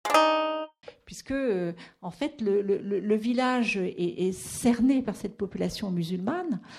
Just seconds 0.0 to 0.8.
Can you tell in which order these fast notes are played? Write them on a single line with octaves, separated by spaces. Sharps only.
G#3 D4 D#4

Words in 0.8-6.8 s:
puisque en fait le, village est, cerné par cette population musulmane.